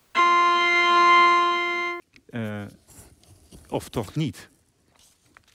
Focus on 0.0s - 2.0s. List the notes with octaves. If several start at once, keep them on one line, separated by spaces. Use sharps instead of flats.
F4 C6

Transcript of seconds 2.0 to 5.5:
uh, of toch niet.